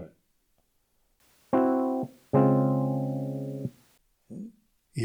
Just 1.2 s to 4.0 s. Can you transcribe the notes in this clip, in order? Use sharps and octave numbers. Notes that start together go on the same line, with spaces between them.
C4 E4 F#4
C#3 G#3 C4 F4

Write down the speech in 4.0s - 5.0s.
ये